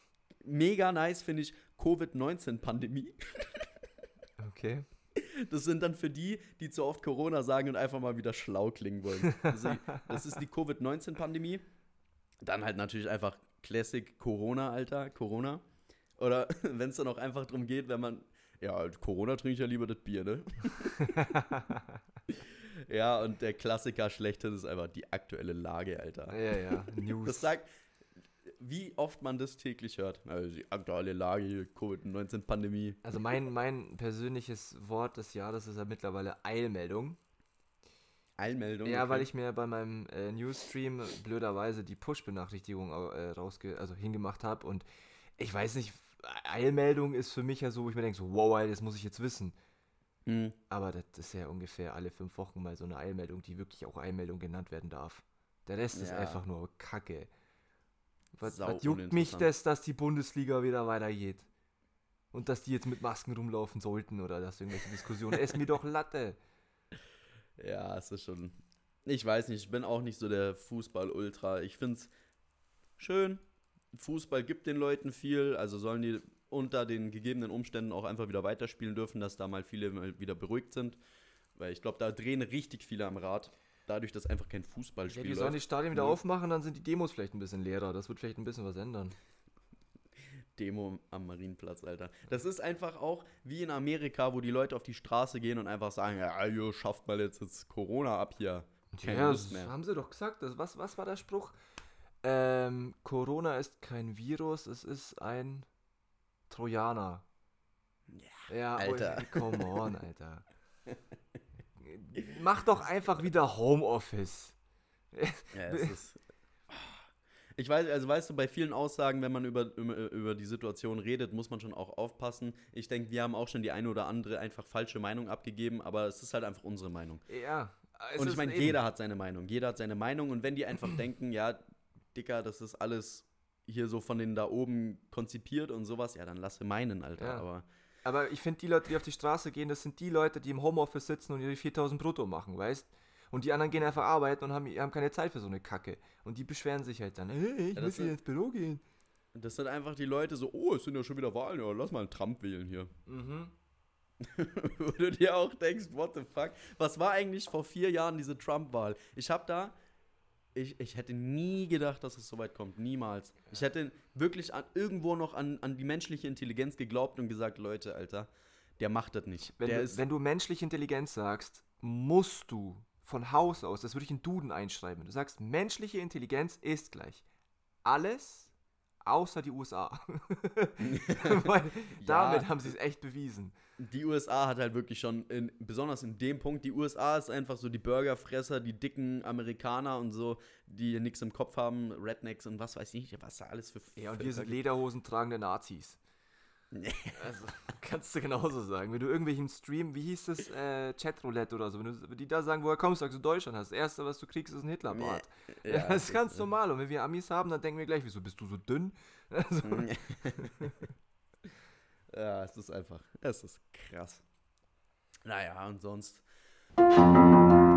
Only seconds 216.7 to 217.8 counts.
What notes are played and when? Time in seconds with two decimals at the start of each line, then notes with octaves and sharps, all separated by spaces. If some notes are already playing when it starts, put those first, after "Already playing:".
216.78 F4
216.97 F2
217.15 F2
217.32 F2
217.50 F4